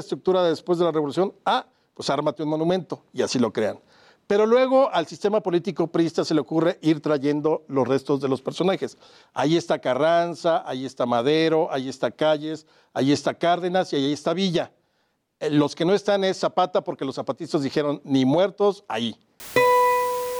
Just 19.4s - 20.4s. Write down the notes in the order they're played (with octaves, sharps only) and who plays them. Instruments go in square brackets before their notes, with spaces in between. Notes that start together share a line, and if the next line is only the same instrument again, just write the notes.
[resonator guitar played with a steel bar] B4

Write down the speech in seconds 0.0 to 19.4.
estructura después de la Revolución? Ah, pues ármate un monumento. Y así lo crean. Pero luego al sistema político priista se le ocurre ir trayendo los restos de los personajes. Ahí está Carranza, ahí está Madero, ahí está Calles, ahí está Cárdenas y ahí está Villa. Eh, Los que no están es Zapata porque los zapatistas dijeron ni muertos ahí.